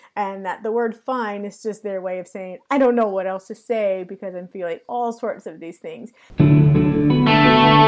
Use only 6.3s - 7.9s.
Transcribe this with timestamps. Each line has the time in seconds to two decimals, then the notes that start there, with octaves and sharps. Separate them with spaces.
6.40 D3 F#3 A3 E4
6.57 D2
6.75 D3 F#3 A3 E4
6.92 D3
7.10 B3 F#4 B4
7.27 D3 A3
7.45 B3 F#4 B4
7.62 D3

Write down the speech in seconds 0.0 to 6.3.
And that the word fine is just their way of saying, I don't know what else to say because I'm feeling all sorts of these things.